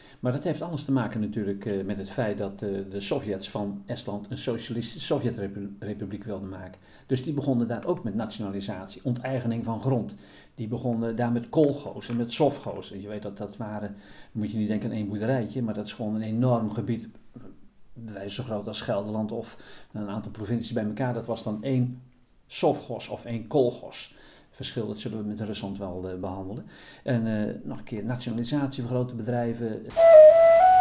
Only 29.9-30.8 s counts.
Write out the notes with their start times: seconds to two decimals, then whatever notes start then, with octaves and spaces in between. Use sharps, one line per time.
29.97 E5
30.13 D#5
30.30 E5
30.60 F#5